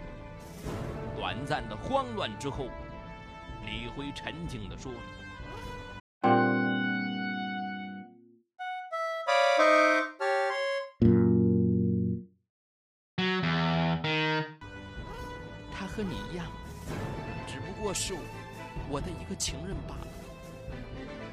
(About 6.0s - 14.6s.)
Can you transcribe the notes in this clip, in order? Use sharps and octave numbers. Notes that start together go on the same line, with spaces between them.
G2 A#2 G3 A#3 C4 F#5
F#5
E5
C#5 D5 F5 B5 D6 D#6
D#4 C5 D#5 E5 C#6 D6
G4 C#5 A5 F6
C#5 C6
F#2 A#2
F#3
E2
D#3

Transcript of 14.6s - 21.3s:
：“他和你一样，只不过是我的一个情人罢了。”